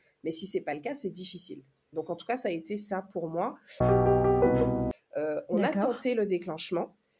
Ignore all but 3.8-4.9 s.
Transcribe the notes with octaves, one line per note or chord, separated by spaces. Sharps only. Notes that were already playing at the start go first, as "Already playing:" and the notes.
Already playing: B1 B2
G4
G4
G4
C2 B2 B4
B4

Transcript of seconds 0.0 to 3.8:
mais si c'est pas le cas, c'est difficile. Donc en tout cas, ça a été ça pour moi.